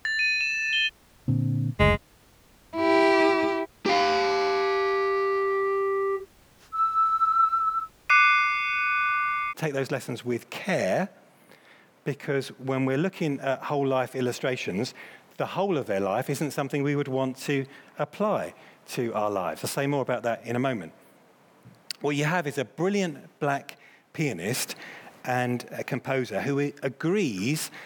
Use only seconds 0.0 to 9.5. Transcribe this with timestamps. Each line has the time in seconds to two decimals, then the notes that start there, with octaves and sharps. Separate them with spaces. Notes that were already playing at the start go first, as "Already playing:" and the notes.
0.05 A6
0.19 D#7
0.41 E7
0.73 G7
1.28 A#2 D3 C4
1.80 F#1 D2 G#3
2.76 E4 G4
3.86 G4 F5
6.74 E6
8.10 D6 F#6 C7 C#7 D#7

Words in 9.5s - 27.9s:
take those lessons with care because when we're looking at whole life illustrations, the whole of their life isn't something we would want to apply to our lives. I'll say more about that in a moment. What you have is a brilliant black pianist and a composer who agrees